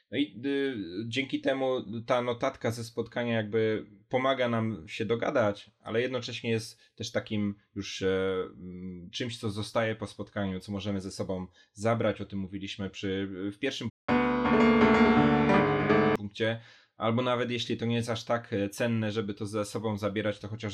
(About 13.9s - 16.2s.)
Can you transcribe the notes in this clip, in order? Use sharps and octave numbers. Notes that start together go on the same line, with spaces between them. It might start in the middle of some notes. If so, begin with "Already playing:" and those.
D2 B3
D2 A#3
A3
A#3
D2 A3
A#3
A3
D3
G3
G#1 G#3
G#3
G#1 A3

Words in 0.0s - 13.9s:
No i y, dzięki temu ta notatka ze spotkania jakby pomaga nam się dogadać, ale jednocześnie jest też takim już mm, czymś, co zostaje po spotkaniu, co możemy ze sobą zabrać. O tym mówiliśmy przy, w pierwszym